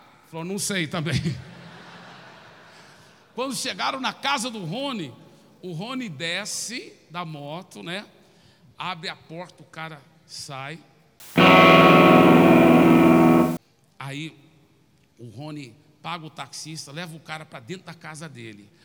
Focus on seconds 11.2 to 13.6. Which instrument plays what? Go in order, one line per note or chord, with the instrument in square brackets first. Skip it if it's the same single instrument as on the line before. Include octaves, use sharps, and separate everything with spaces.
[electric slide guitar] E2 F#3